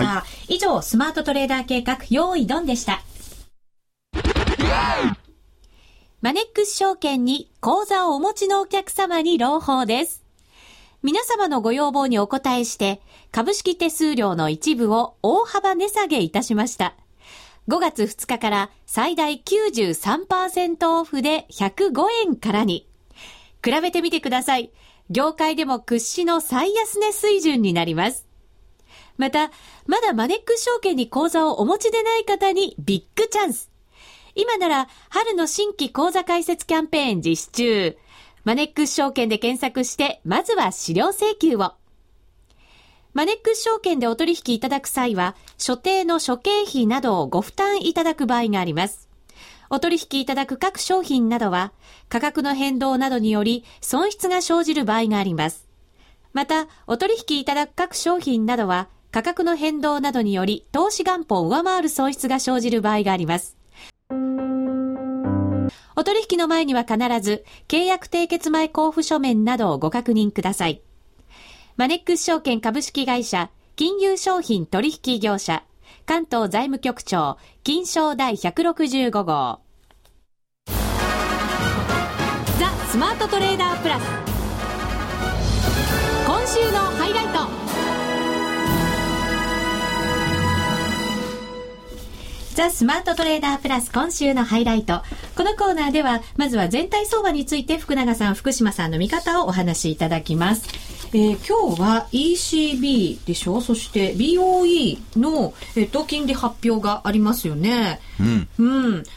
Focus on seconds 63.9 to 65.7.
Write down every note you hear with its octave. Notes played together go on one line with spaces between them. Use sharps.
C4
C4
C4
C4
G2
C4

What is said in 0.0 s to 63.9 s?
はい、以上、スマートトレーダー計画、用意ドンでした。マネックス証券に口座をお持ちのお客様に朗報です。皆様のご要望にお答えして、株式手数料の一部を大幅値下げいたしました。5月2日から最大93%オフで105円からに。比べてみてください。業界でも屈指の最安値水準になります。また、まだマネックス証券に口座をお持ちでない方にビッグチャンス。今なら春の新規講座開設キャンペーン実施中。マネックス証券で検索して、まずは資料請求を。マネックス証券でお取引いただく際は、所定の諸経費などをご負担いただく場合があります。お取引いただく各商品などは、価格の変動などにより損失が生じる場合があります。また、お取引いただく各商品などは、価格の変動などにより投資元本を上回る損失が生じる場合があります。